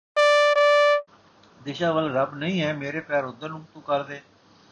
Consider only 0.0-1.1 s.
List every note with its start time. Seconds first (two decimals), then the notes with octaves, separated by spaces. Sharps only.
0.17 D5
0.56 D5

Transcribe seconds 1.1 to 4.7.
ਦਿਸ਼ਾ ਵੱਲ ਰੱਬ ਨਹੀਂ ਹੈ, ਮੇਰੇ ਪੈਰ ਉਧਰ ਨੂੰ ਤੂੰ ਕਰ ਦੇ।